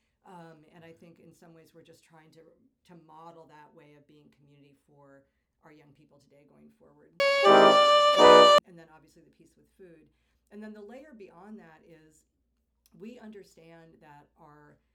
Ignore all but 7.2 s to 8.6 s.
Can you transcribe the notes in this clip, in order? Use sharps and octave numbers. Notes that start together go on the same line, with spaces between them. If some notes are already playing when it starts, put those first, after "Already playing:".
Already playing: C#5
D#3 G#3 C4 E4 G4 D5
F#3 B3 D#4 G#4 B4 D5